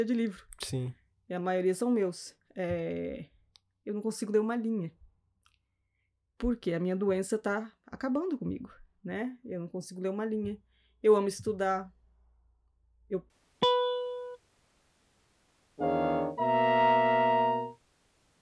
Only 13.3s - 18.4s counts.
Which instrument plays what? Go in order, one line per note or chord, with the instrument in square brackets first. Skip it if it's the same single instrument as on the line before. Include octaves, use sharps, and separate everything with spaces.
[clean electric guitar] B4
[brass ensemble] E2 D#3 D4 G#4 C#5 F5
B2 A#3 A#4 E5 A#5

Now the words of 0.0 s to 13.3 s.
de livro. Sim. E a maioria são meus. É eu não consigo ler uma linha. Porque a minha doença tá acabando comigo, né? Eu não consigo ler uma linha. Eu amo estudar. Eu